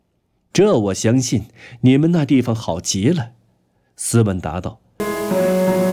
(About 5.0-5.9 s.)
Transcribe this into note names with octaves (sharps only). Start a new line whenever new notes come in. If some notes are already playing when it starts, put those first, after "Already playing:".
Already playing: G#3 E4
F#3
F#3